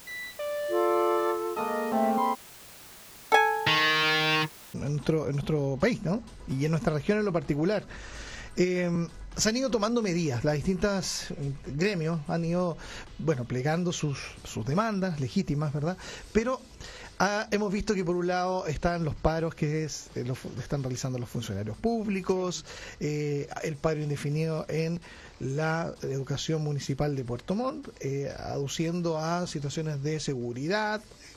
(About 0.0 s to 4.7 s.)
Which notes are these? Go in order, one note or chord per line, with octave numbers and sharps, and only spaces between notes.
B6
D5
F4 A4
G#3 A#3 A4 D#5
A3 C4 E5
B5 C6
A4 G#5
D#3